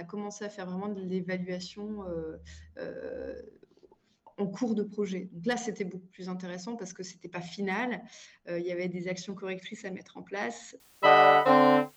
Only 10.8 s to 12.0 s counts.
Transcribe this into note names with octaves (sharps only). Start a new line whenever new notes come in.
D3 G3 D#5 E5 F#5 B5
D3 C4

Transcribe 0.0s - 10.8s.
commencé à faire vraiment de l'évaluation en cours de projet. Donc là, c'était beaucoup plus intéressant parce que c'était pas final. Euh, il y avait des actions correctrices à mettre en place.